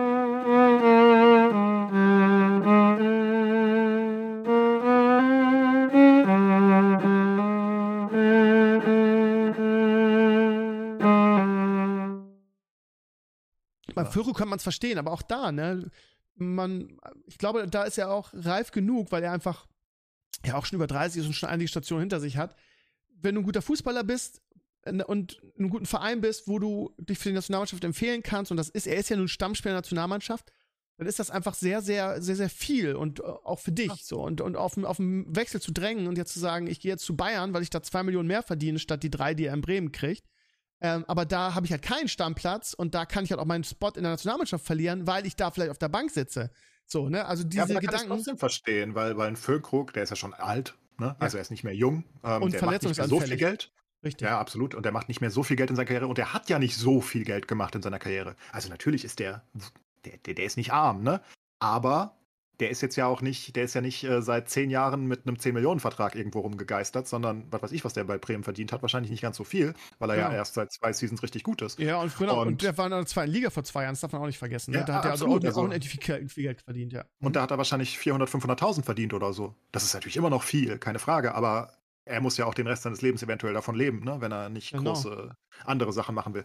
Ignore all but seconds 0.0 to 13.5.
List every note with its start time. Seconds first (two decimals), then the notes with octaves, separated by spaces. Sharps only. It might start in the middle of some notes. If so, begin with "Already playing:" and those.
Already playing: B3
0.46 B3
0.83 A#3
1.55 G#3
1.92 G3
2.64 G#3
3.01 A3
4.47 A#3
4.83 B3
5.19 C4
5.91 C#4
6.27 G3
7.01 G3
7.38 G#3
8.10 A3
8.82 A3
9.56 A3
11.01 G#3
11.37 G3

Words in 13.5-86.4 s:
Beim Ja. Füllkrug kann man es verstehen, aber auch da, ne, man, ich glaube, da ist er auch reif genug, weil er einfach ja auch schon über 30 ist und schon einige Stationen hinter sich hat. Wenn du ein guter Fußballer bist äh, und in einem guten Verein bist, wo du dich für die Nationalmannschaft empfehlen kannst, und das ist, er ist ja nun Stammspieler der Nationalmannschaft, dann ist das einfach sehr, sehr, sehr, sehr viel und äh, auch für dich so und, und auf, auf den Wechsel zu drängen und jetzt zu sagen, ich gehe jetzt zu Bayern, weil ich da zwei Millionen mehr verdiene, statt die drei, die er in Bremen kriegt. Ähm, aber da habe ich halt keinen Stammplatz und da kann ich halt auch meinen Spot in der Nationalmannschaft verlieren, weil ich da vielleicht auf der Bank sitze. So, ne? Also Ja, diese aber da kann ich Gedanken. trotzdem verstehen, weil, weil ein Füllkrug, der ist ja schon alt, ne? also er ist nicht mehr jung, ähm, Und der macht nicht mehr so viel. Geld. Richtig. Ja, absolut. Und der macht nicht mehr so viel Geld in seiner Karriere und der hat ja nicht so viel Geld gemacht in seiner Karriere. Also natürlich ist der, der, der, der ist nicht arm, ne? Aber der ist jetzt ja auch nicht, der ist ja nicht äh, seit zehn Jahren mit einem 10-Millionen-Vertrag irgendwo rumgegeistert, sondern was weiß ich, was der bei Bremen verdient hat, wahrscheinlich nicht ganz so viel, weil er Genau. ja erst seit zwei Seasons richtig gut ist. Ja, und, genau, und, Und- der war in der zweiten Liga vor zwei Jahren, das darf man auch nicht vergessen. Ne? Ja, da hat er also auch, also- auch viel Geld verdient, ja. Und da hat er wahrscheinlich 400, 500.000 verdient oder so. Das ist natürlich immer noch viel, keine Frage, aber er muss ja auch den Rest seines Lebens eventuell davon leben, ne? wenn er nicht Genau. große andere Sachen machen will.